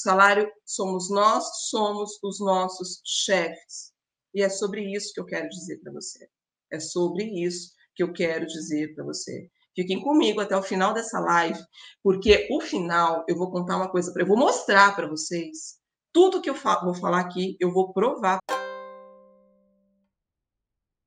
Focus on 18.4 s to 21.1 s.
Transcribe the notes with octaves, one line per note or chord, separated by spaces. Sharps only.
G3 C5 G5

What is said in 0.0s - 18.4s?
salário somos nós, somos os nossos chefes. E é sobre isso que eu quero dizer para você. É sobre isso que eu quero dizer para você. Fiquem comigo até o final dessa live, porque o final eu vou contar uma coisa para eu vou mostrar para vocês tudo que eu vou falar aqui, eu vou provar